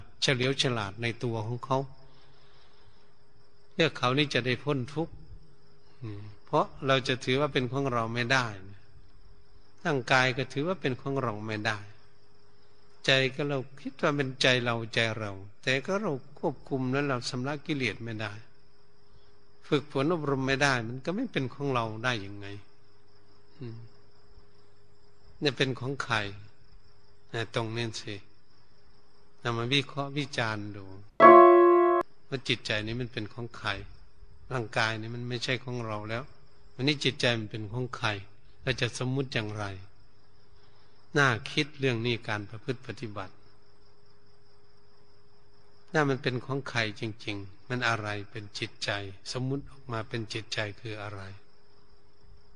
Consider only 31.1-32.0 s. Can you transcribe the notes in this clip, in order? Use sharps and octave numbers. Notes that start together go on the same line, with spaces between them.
F4 C#5 E5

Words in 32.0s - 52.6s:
ว่าจิตใจนี้มันเป็นของใครร่างกายนี้มันไม่ใช่ของเราแล้ววันนี้จิตใจมันเป็นของใครเราจะสมมุติอย่างไรน่าคิดเรื่องนี้การประพฤติปฏิบัติน่ามันเป็นของใครจริง ๆ มันอะไรเป็นจิตใจสมมุติออกมาเป็นจิตใจคืออะไร